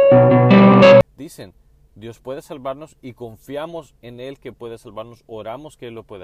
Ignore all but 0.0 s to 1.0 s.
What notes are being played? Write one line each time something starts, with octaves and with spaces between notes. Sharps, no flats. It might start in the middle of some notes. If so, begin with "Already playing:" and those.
Already playing: C#5
B2
B2
G3
B2
C#5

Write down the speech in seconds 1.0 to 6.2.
dicen, Dios puede salvarnos y confiamos en Él que puede salvarnos, oramos que Él lo puede